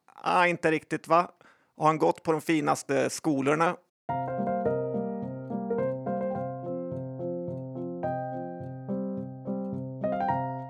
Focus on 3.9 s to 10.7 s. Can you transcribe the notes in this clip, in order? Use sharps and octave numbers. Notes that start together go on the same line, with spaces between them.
C3 F5 A#5
C5 F5
G3 A#3
C5 F5
C3 A#4 D#5
G3 A#3
C3
G3 A#3
A#4
C3 C5
G3 A#3 C5 F5
C5
G5
C3 C5 F5
F3 C4
C3
F3 C4
C3
F3 C4
C3 D#5 G5
F3 C4
C3
G3 C4
C3
G3 C4
C3
G3 C4 D#5
F5
G5
C3 F5 A#5